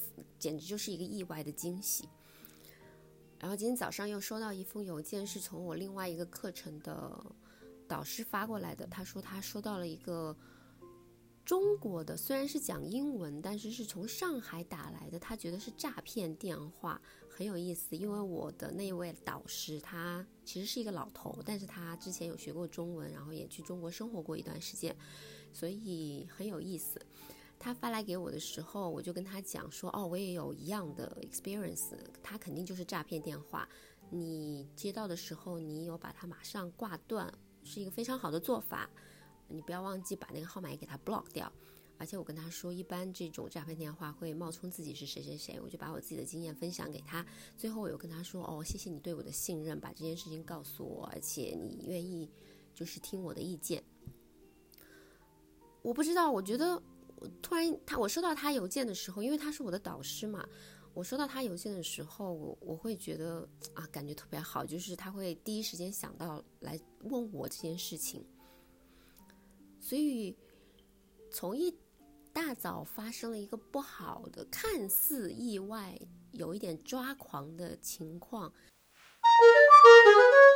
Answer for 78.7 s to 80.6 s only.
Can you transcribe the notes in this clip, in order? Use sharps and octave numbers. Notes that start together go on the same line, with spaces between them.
A#5
A#4
D5
D6
A#4
G#4
B4
C#5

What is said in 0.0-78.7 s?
简直就是一个意外的惊喜。然后今天早上又收到一封邮件，是从我另外一个课程的导师发过来的。他说他收到了一个中国的，虽然是讲英文，但是是从上海打来的，他觉得是诈骗电话，很有意思。因为我的那位导师他其实是一个老头，但是他之前有学过中文，然后也去中国生活过一段时间，所以很有意思。他发来给我的时候，我就跟他讲说：“哦，我也有一样的 experience，他肯定就是诈骗电话。你接到的时候，你有把它马上挂断，是一个非常好的做法。你不要忘记把那个号码也给他 block 掉。而且我跟他说，一般这种诈骗电话会冒充自己是谁谁谁，我就把我自己的经验分享给他。最后我又跟他说：哦，谢谢你对我的信任，把这件事情告诉我，而且你愿意就是听我的意见。我不知道，我觉得。”突然，他我收到他邮件的时候，因为他是我的导师嘛，我收到他邮件的时候，我我会觉得啊，感觉特别好，就是他会第一时间想到来问我这件事情。所以从一大早发生了一个不好的、看似意外、有一点抓狂的情况，